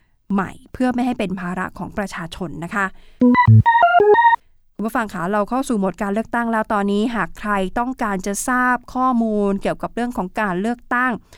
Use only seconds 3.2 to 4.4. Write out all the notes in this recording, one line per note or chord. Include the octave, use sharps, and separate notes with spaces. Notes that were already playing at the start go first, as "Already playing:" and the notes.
B3
B5
A2
A#5
F5
G#4
A#5